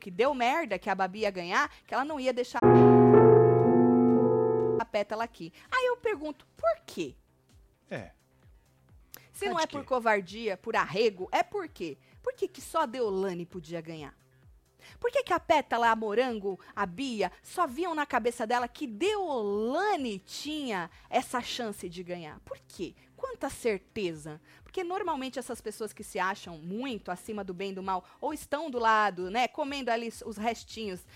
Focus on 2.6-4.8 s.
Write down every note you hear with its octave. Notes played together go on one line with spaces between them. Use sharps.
B2 B3 F4 G#4
B2 B3 F4 A4
B2 B3 F4
B2 B3 F4